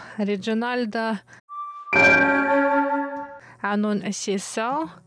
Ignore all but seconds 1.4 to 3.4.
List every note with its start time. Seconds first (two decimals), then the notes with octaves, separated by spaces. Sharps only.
1.50 D6
1.93 C#4 A5 F6 G6 D7